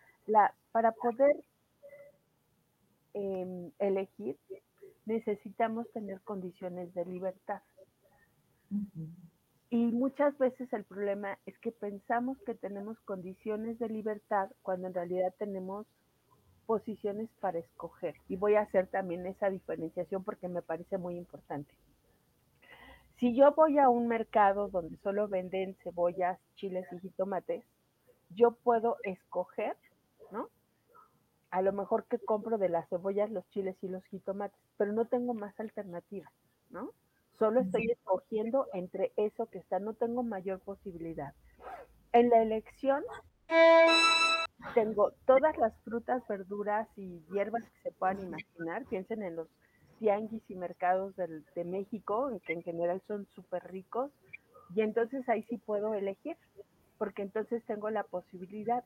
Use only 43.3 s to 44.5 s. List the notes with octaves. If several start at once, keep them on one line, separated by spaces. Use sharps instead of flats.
E4
E6